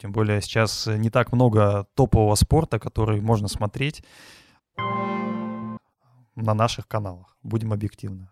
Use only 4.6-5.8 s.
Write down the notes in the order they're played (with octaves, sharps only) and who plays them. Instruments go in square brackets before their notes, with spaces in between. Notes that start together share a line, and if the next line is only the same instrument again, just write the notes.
[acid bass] A#2 [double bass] F3 A3 [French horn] G3 [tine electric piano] C6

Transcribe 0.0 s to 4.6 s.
Тем более сейчас не так много топового спорта, который можно смотреть